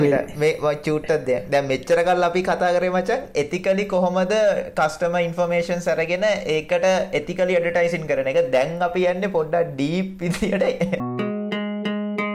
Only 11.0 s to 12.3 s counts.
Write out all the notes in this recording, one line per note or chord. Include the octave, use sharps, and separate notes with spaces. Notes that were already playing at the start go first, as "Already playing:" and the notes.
Already playing: B2 F#4
G#3
G#3
G#3
G#3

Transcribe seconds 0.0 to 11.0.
මේ චුට්ට දෙ දැ මෙච්චරකල් අපි කතා කරේ මචන් එතිකලි කොහොමද කස්ටම ඉන්ෆර්මේෂන් සරගෙන ඒකට එතිකලි අඩටයිසින් කරන එක? දැන් අපි යන්න පොඩ්ඩ ඩීප් පිදිට